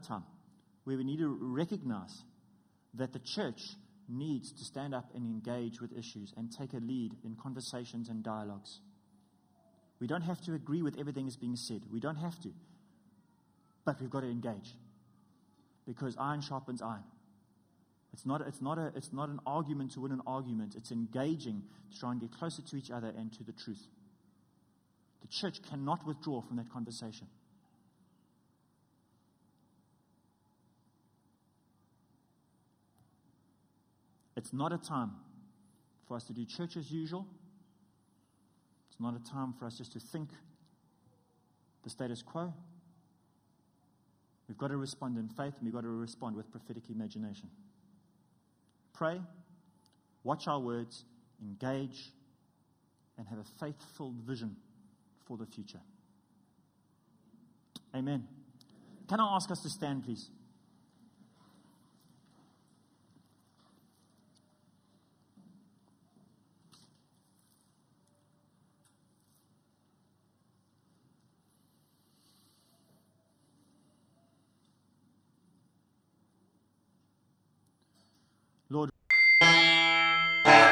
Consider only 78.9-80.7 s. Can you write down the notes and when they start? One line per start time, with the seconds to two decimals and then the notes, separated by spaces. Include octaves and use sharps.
79.10 C7
79.41 E3 G7
80.45 A2 D3 E4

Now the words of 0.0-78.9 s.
time where we need to recognize that the church needs to stand up and engage with issues and take a lead in conversations and dialogues. We don't have to agree with everything that's being said. We don't have to. But we've got to engage because iron sharpens iron. It's not, it's, not a, it's not an argument to win an argument, it's engaging to try and get closer to each other and to the truth. The church cannot withdraw from that conversation. It's not a time for us to do church as usual. It's not a time for us just to think the status quo. We've got to respond in faith and we've got to respond with prophetic imagination. Pray, watch our words, engage, and have a faith filled vision for the future. Amen. Can I ask us to stand, please? Lord,